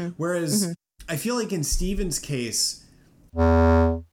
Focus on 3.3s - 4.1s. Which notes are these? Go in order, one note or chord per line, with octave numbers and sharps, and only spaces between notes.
E2